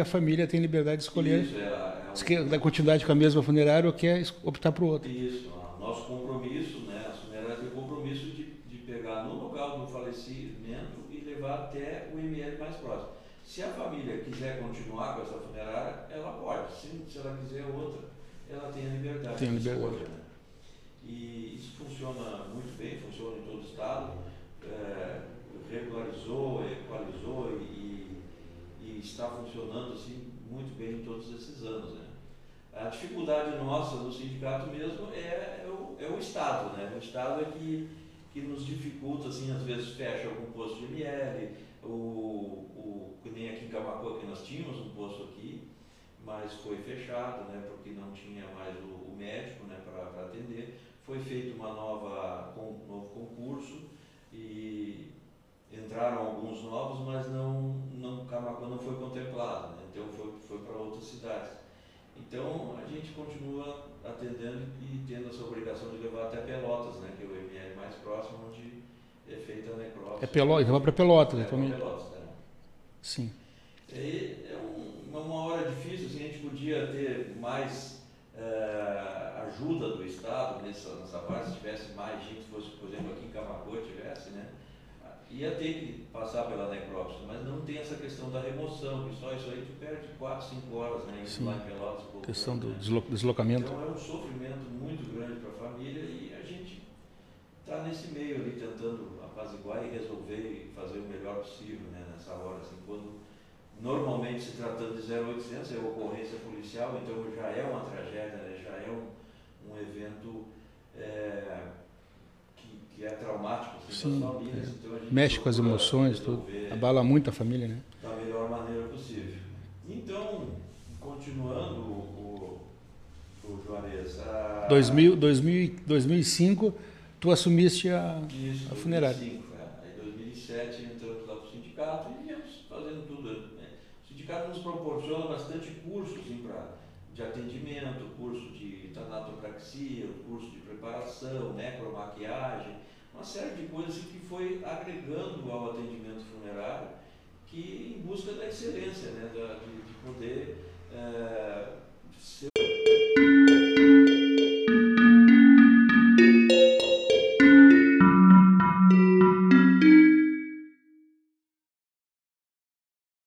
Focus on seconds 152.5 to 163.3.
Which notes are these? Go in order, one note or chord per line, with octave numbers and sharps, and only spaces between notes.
A4
A4
C#4
A4
C#4
A4
A4
A#3
A#3
C#4
A#3
A#3
F4
C5
C5
A4
C#4
F4
F#3
F#3
F#3
F#4
F#3
C4
D#4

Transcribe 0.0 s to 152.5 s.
a família tem liberdade de escolher Isso, é, é se quer dar continuidade com a mesma funerária ou quer optar por outra. Isso, nosso compromisso, né, as funerárias têm compromisso de, de pegar no local do falecimento e levar até o ML mais próximo. Se a família quiser continuar com essa funerária, Se, ela quiser outra, ela tem a liberdade tem de liberdade. escolha. Né? E isso funciona muito bem, funciona em todo o estado. É, regularizou, equalizou e, e, está funcionando assim muito bem em todos esses anos. Né? A dificuldade nossa no sindicato mesmo é, é, o, é o Estado. Né? O Estado é que, que nos dificulta, assim, às vezes fecha algum posto de ML, o, o, que nem aqui em Camacuã que nós tínhamos um posto aqui, mas foi fechado, né, porque não tinha mais o, o médico né, para atender. Foi feito uma nova, um novo concurso e entraram alguns novos, mas não, não Camacuã não foi contemplado, né, então foi, foi para outras cidades. Então a gente continua atendendo e tendo essa obrigação de levar até Pelotas, né, que é o MR mais próximo, onde é feita a necrópsia. É Pelotas, vai para Pelotas, é. Pelotas, né? Sim. É, é um, uma hora difícil, assim, a gente podia ter mais uh, ajuda do Estado nessa, nessa parte, se tivesse mais gente, fosse, por exemplo, aqui em Camacuã tivesse, né? Ia ter que passar pela necrópsia, mas não tem essa questão da remoção, que só isso aí tu perde 4, 5 horas, né? Indo lá em Pelotas. Questão do né? deslocamento. Então é um sofrimento muito grande para a família e a gente está nesse meio ali tentando apaziguar e resolver e fazer o melhor possível né, nessa hora. Assim, quando normalmente se tratando de 0800 é ocorrência policial, então já é uma tragédia, né, já é um, um evento é, que, que, é traumático assim, para as famílias. É. Então Mexe com as emoções, tudo. abala muito a família. Né? Da melhor maneira possível. Então, continuando o, o Juarez. A... 2000, 2000, 2005 tu assumiste a, Isso, a funerária. 2005, é. Aí, em 2007 entramos lá para o sindicato e viemos fazendo tudo. Né? O sindicato nos proporciona bastante curso assim, pra, de atendimento, curso de tanatopraxia, curso de preparação, necromaquiagem, uma série de coisas assim, que foi agregando ao atendimento funerário que em busca da excelência, né? Da, de, de poder é, ser